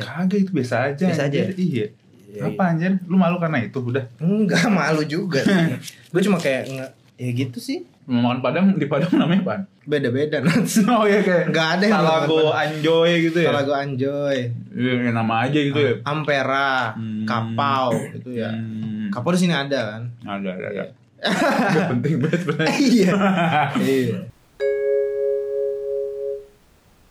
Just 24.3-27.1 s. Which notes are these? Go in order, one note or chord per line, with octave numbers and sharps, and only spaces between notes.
G#4 C#5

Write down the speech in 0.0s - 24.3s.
Kagak itu biasa aja. Biasa aja anjir. Iya. Iya, Apa anjir? Lu malu karena itu udah. Enggak malu juga. gue cuma kayak nge, ya gitu sih. Mau makan Padang di Padang namanya apa? Beda-beda Nats. Oh iya kayak Nggak ada yang Talago Anjoy gitu ya. Kalau gue anjoy, Iya ya, nama aja gitu ya. ampera, Hmm. kapau itu ya. Hmm. Kapau di sini ada kan? Ada ada ada. Gak penting banget banget. iya. iya.